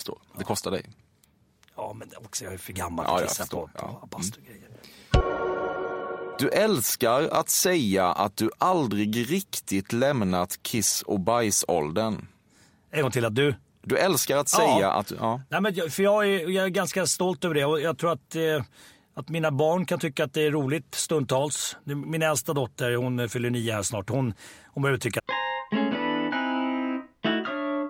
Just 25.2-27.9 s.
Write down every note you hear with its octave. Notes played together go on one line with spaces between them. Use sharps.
C5 G#5 A#5
G#3 A3 C#4 G#4
E3 B3 D4 A4 B4
C4 D#4 E4 G#5 F#6
A3 D#4 E4 F#4
D4 C#5 E5 D#6 F6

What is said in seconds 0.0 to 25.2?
förstår. Det kostar dig. Ja, men också jag är för gammal Ja, för att kissa förstår. på, Ja. Mm. Du älskar att säga att du aldrig riktigt lämnat kiss och bajsåldern. En gång till att du. Du älskar att Ja. säga att... Ja. Nej, men jag, för jag är, jag är ganska stolt över det och jag tror att, eh, att mina barn kan tycka att det är roligt stundtals. Min äldsta dotter, hon fyller nio här snart. Hon, hon börjar tycka